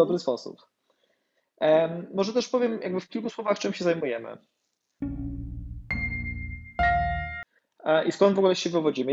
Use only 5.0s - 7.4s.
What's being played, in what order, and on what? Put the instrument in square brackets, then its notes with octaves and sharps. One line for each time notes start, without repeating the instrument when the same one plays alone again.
[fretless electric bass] D1 A#1 C#4
[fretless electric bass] E1 A#1 A#3 [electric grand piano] C7
[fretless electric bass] A#1 D#2 [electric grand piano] F5 A#6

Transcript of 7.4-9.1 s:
I skąd w ogóle się wywodzimy?